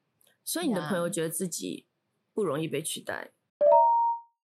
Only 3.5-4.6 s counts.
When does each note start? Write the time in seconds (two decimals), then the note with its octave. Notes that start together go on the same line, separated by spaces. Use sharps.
3.61 D5
3.66 E5
3.72 A#5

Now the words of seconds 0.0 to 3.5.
所以你的朋友觉得自己不容易被取代。